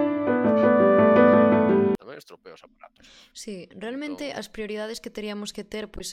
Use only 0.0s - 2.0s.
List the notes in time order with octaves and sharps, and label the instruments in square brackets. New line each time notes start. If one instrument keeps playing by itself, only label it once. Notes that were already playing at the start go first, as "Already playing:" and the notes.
Already playing: [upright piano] D4 E4 [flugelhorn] D5
[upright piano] B3
[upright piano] A3 [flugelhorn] D5
[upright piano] B3
G3
A3
B3
A3
A3
G3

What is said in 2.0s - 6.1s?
tamén estropea os aparatos. Sí, realmente entón... as prioridades que teríamos que ter pois